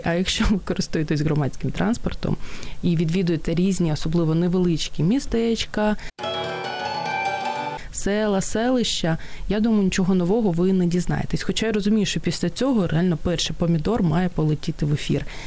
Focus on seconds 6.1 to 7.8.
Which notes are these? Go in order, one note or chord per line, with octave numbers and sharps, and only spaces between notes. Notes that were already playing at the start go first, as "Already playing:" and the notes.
F#2 E5
E3
G5
F#2
A3 F#5
F#2
A5
E3
G5
F#2
G3 G5
B3 A5
D3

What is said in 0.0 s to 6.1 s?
А якщо ви користуєтесь громадським транспортом і відвідуєте різні, особливо невеличкі містечка,